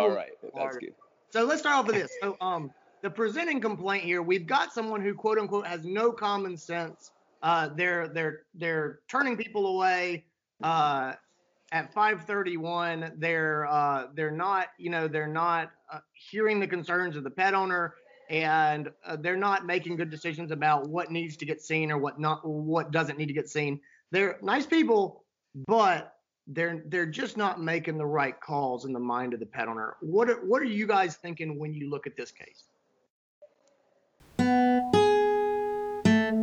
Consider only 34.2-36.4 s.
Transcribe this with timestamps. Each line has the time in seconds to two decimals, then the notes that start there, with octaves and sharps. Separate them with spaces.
34.39 B3
34.93 G#4
36.05 A3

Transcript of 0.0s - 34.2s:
All we'll right, that's good. So let's start off with this. So um, the presenting complaint here, we've got someone who quote unquote has no common sense. Uh, they're they're they're turning people away. Uh, at 531 they're uh, they're not you know they're not uh, hearing the concerns of the pet owner and uh, they're not making good decisions about what needs to get seen or what not what doesn't need to get seen. They're nice people, but they're they're just not making the right calls in the mind of the pet owner. What are, what are you guys thinking when you look at this case?